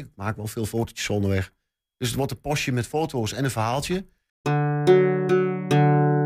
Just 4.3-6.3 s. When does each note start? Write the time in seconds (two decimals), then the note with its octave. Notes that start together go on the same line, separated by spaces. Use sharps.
4.46 D3
4.87 F#3
5.29 F#3
5.71 D3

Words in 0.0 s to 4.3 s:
Ik maak wel veel fotootjes onderweg. Dus het wordt een postje met foto's en een verhaaltje.